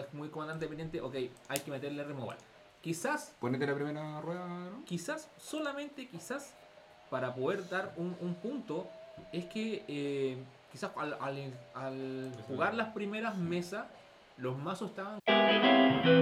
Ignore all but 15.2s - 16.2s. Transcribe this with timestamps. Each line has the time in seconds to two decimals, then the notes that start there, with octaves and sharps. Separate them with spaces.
15.28 G#3 B3 G4 G#4 A#4 E5
15.48 B3 E4 F#4 G#4 A4
15.62 B3 C4 E4 G4 C#5 F5
15.90 D2 C3
16.03 E3 C4 B4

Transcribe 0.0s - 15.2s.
es muy comandante dependiente, ok, hay que meterle removal. Quizás Ponete la primera rueda, ¿no? quizás, solamente quizás, para poder dar un, un punto, es que eh, quizás al, al- al jugar las primeras mesas, los mazos estaban